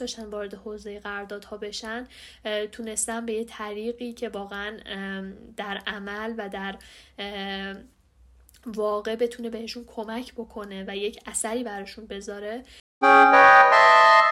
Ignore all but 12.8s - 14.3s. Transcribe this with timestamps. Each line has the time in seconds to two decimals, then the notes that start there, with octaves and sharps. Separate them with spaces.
13.03 C#4 G#4 G5
13.33 B4 C#5 D#5 G5
13.72 D#5 E5 A5 C6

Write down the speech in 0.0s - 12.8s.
داشتن وارد حوزه قراردادها بشن تونستم به یه طریقی که واقعا در عمل و در واقع بتونه بهشون کمک بکنه و یک اثری براشون بذاره